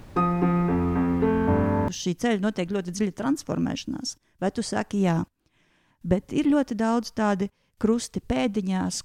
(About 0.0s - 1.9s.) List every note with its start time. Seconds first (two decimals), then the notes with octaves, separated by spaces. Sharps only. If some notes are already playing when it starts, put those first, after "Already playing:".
0.16 F3 D#6
0.42 F3
0.68 F2
0.95 F2
1.22 A3
1.48 G2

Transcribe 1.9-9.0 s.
uz šī ceļa notiek ļoti dziļa transformēšanās. Vai tu saki jā? Bet ir ļoti daudz tādi krusti pēdiņās,